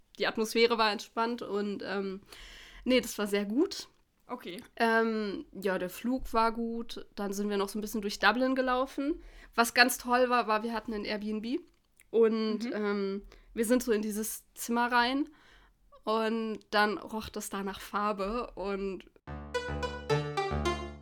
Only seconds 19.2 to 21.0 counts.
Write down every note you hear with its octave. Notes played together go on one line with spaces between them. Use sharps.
D2
B4
D2
B4
D3 A4
G4
D2
F4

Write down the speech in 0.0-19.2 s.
die Atmosphäre war entspannt und ähm, nee, das war sehr gut. Okay. Ähm, ja, der Flug war gut. Dann sind wir noch so ein bisschen durch Dublin gelaufen. Was ganz toll war, war, wir hatten ein Airbnb und Mhm. ähm, wir sind so in dieses Zimmer rein und dann roch das da nach Farbe und